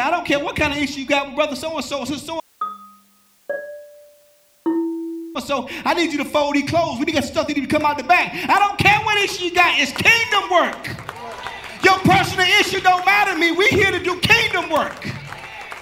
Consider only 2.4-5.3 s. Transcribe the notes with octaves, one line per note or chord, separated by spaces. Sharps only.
D#6
D5
E4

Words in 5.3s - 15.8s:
and so. I need you to fold these clothes. We got stuff that need to come out the back. I don't care what issue you got. It's kingdom work. Your personal issue don't matter to me. We here to do kingdom work.